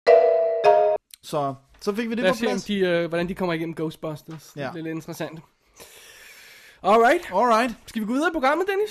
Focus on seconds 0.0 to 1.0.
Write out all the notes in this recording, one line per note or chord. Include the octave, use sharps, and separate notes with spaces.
A#4 B4 D5 E5 F5
G#4 D#5 F5 A#5